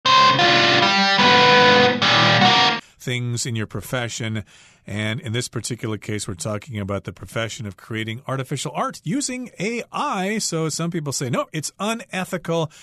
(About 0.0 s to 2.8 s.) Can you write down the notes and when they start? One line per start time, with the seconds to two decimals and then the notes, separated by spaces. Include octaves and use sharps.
0.06 C#3 C5
0.39 G3 F4
0.82 G3
1.18 G#2 B3
2.02 A#2 G3
2.41 A#3 F#4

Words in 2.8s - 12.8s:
things in your profession. And in this particular case, we're talking about the profession of creating artificial art using AI. So some people say, no, it's unethical.